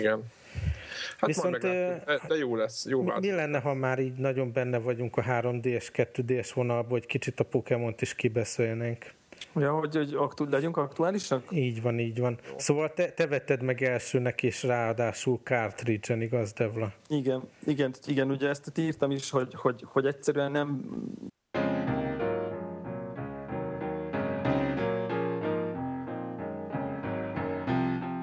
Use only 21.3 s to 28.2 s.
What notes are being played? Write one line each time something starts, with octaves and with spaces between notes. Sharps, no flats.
F2 C#3 F3 G#3 C4
C#2 C3 D#3 A#3
G#2 F#3 A#3 F4 A#4
F#2 F3 G#3
C2 A#2 F#3 A#3
C#2 C#3 G#3 C#4
F1 D#2 D#3 F#3
D#2 D#3 F#3
G#1 F#2 C#3 G#3 C#4
C#2 C#3 F#3 C4 D#4
A#2 F#3 A#3
A#2 F3 A#3 C#4 G#4
G#2 F3 A#3 D#4 A#4
F1 F2 C3
A#2 F3 C4 D#4
F#2 D#3 G#3
F#1 F2 C#3 G#3
G#1 G#2 F#3
F#1 F#2 D#3
C2 C3 F3
C3 F3